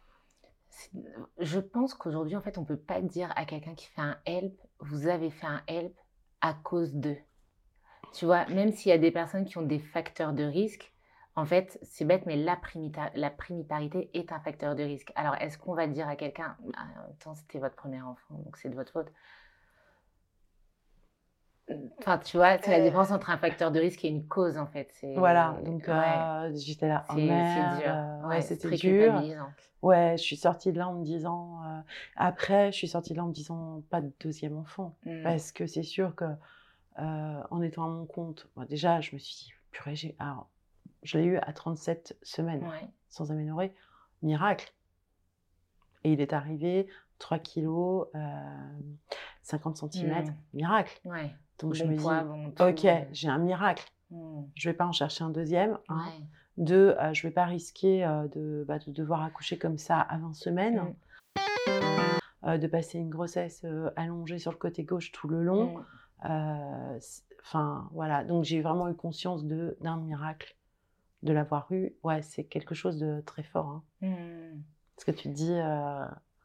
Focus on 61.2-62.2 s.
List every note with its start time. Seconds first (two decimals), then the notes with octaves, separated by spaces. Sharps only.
61.37 G4
61.47 G#4
61.56 B4
61.66 G3 C5
61.81 D#3 B4
61.97 F3